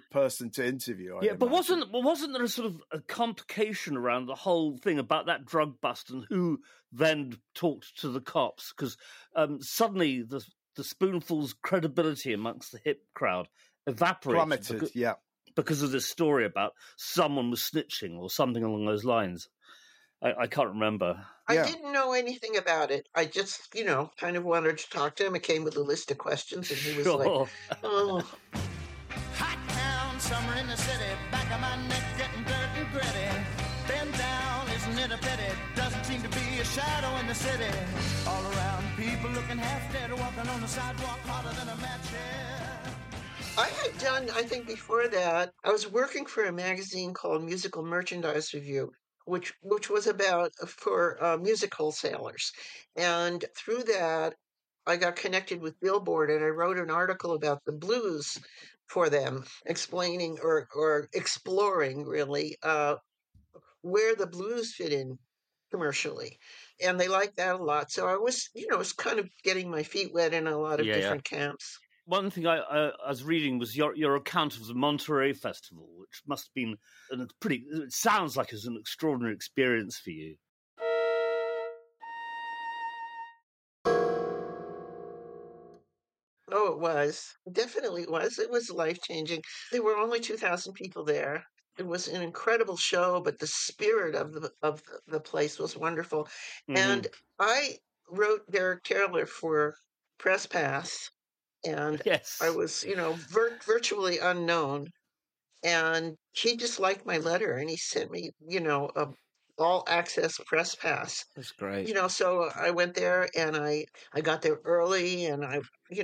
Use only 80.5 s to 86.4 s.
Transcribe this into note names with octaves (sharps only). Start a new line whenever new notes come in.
A#4 E5
A#5
A#1 E2 D#3 F#3 A#3 E4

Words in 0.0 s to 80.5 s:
person to interview. I'd yeah, but wasn't but wasn't there a sort of a complication around the whole thing about that drug bust and who then talked to the cops? Because um, suddenly the the spoonful's credibility amongst the hip crowd evaporated plummeted? becau- yeah, because of this story about someone was snitching or something along those lines. I, I can't remember. I Yeah. didn't know anything about it. I just, you know, kind of wanted to talk to him. It came with a list of questions, and he was like, "Oh, Hot town, summer in the city, back of my neck getting dirt and gritty. Bend down, isn't it a pity? Doesn't seem to be a shadow in the city. All around, people looking half dead, walking on the sidewalk than a match. I had done, I think before that, I was working for a magazine called Musical Merchandise Review, which which was about for uh, music wholesalers, and through that, I got connected with Billboard, and I wrote an article about the blues for them, explaining or or exploring really uh, where the blues fit in commercially. And they like that a lot. So I was, you know, was kind of getting my feet wet in a lot of Yeah, yeah. different camps. One thing I, I, was reading was your your account of the Monterey Festival, which must have been an, pretty. It sounds like it's an extraordinary experience for you.